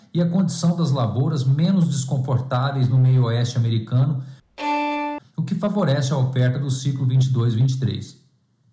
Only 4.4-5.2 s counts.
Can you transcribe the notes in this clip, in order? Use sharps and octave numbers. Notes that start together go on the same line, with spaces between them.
D4